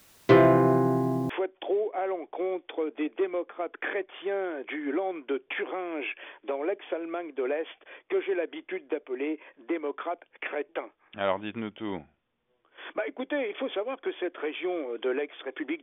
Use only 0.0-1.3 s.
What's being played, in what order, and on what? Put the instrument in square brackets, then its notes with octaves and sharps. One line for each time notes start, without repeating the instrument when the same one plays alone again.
[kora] C3 E3 F3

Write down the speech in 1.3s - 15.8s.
fois de trop, à l'encontre des démocrates chrétiens du land de Thuringe, dans l'ex-Allemagne de l'Est, que j'ai l'habitude d'appeler démocrates crétins. Alors, dites-nous tout. Bah écoutez, il faut savoir que cette région de l'ex-République